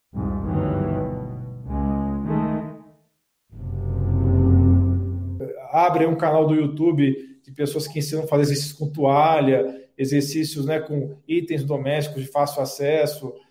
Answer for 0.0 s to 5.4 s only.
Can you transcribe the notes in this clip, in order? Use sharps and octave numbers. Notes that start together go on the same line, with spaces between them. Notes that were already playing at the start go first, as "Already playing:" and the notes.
C2 F2 G#2
G1 D2 G2 D#3 E3 F#3
B2
C#2 G#3
D#3 G#3 A3
F#1 C3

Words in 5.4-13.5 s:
abre um canal do YouTube de pessoas que ensinam a fazer exercícios com toalha, exercícios né, com itens domésticos de fácil acesso,